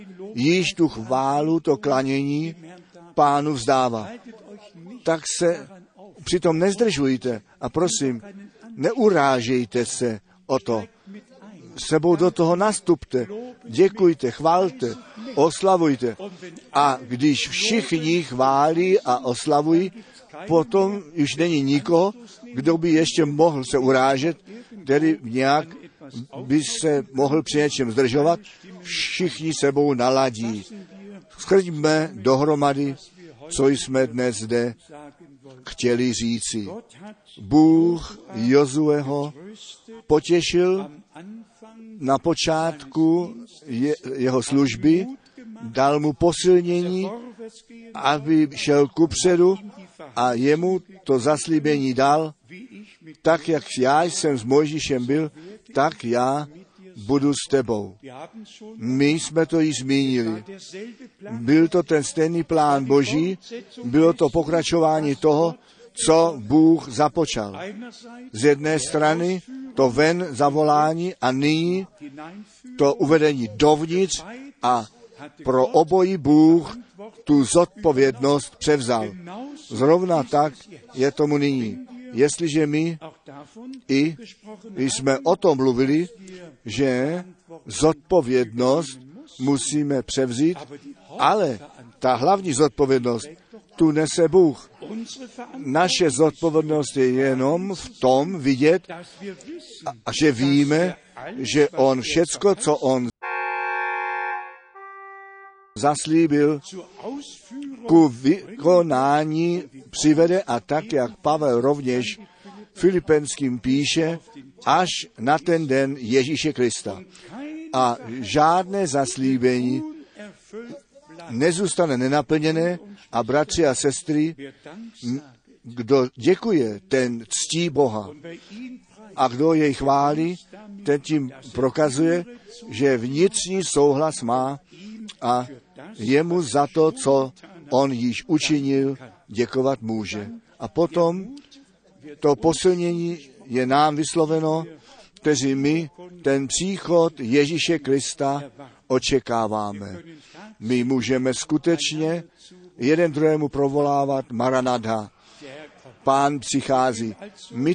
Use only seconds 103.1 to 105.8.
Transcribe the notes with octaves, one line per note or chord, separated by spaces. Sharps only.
F#4 A#4 C5 G#5 A5
G4